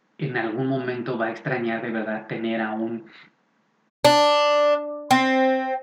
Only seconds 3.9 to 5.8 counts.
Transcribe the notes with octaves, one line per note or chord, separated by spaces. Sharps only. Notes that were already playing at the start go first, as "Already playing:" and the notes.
D4
C4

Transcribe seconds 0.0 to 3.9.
en algún momento va a extrañar de verdad tener a un